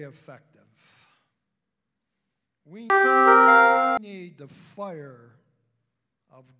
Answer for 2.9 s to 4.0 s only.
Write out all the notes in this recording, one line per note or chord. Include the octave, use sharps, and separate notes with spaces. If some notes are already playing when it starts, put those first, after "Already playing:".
Already playing: G4
C4
A#4
F5
C4